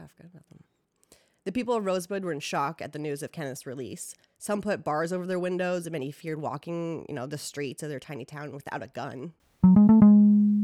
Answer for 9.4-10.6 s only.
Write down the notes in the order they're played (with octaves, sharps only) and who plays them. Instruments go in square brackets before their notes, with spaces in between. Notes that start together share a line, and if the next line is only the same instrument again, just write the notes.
[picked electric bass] F#3
G#3
A3
G#3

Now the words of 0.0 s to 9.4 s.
I forgot about them. The people of Rosebud were in shock at the news of Kenneth's release. Some put bars over their windows, and many feared walking, you know, the streets of their tiny town without a gun.